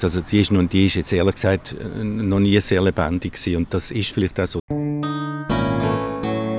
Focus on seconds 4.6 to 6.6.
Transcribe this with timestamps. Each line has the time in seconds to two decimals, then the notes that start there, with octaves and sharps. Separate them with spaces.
4.70 D3
5.03 D#4
5.49 G#1 A#2 C#4 E4 A#4
5.80 E3 A3
6.23 A2 F#3